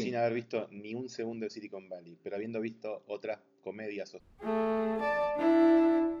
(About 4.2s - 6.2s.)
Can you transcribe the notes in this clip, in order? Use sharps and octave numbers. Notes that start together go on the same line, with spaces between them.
A3 G#4
D5 A5
D4 E4